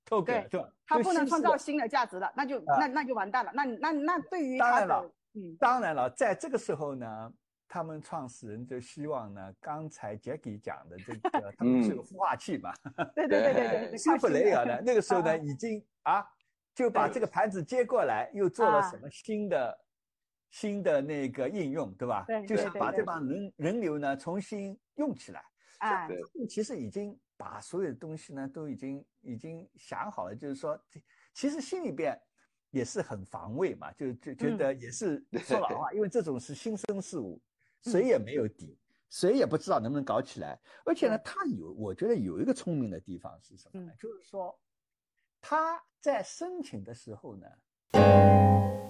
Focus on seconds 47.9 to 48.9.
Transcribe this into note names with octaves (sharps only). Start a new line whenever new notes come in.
G2 G#3 C4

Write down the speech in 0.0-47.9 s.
对，他不能创造新的价值了，那就那那就完蛋了。那那那对于当然了，嗯，当然了，在这个时候呢，他们创始人就希望呢，刚才杰给讲的这个，他们是个孵化器嘛，对对对对对，新不雷尔呢那个时候呢，已经啊就把这个盘子接过来，又做了什么新的新的那个应用，对吧？对，就是把这帮人人流呢重新用起来。啊，其实已经把所有的东西呢都已经。已经想好了，就是说，其实心里边也是很防卫嘛，就就觉得也是 说老话，因为这种是新生事物，谁也没有底，谁也不知道能不能搞起来。而且呢，他有，我觉得有一个聪明的地方是什么呢？就是说他在申请的时候呢，